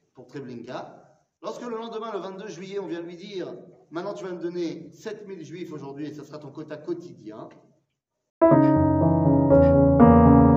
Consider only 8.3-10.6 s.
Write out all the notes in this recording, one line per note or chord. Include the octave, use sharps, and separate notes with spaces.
E4
C#3 D#4
F#2
E3
C#3
E2 C#4
C#3
E2 A#3
C#3